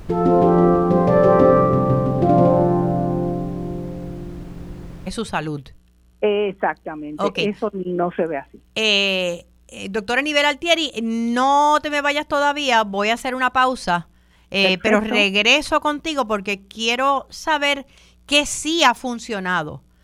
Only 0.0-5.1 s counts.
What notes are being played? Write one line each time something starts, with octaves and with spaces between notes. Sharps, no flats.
F3 F4 A4
C4 F4 A4
F3 D4 G4
C4
F3
G3 G4 C5
C3 A4 D5
C3 G4 C5
C4 D4 G4
G3
C3
C3
C4
F3 F4
D4
C3 C4
D4